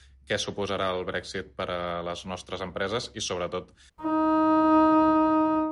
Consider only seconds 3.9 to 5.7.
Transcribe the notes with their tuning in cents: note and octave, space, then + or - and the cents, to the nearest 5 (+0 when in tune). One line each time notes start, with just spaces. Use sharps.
D#4 +15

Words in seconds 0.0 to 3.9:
què suposarà el Brexit per a les nostres empreses i, sobretot,